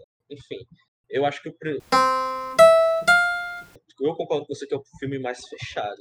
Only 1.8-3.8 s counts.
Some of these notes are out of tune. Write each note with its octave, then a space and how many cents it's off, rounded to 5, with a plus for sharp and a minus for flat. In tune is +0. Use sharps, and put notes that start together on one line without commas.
C4 -10
E5 -10
F5 +10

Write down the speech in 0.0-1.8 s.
Enfim, eu acho que o,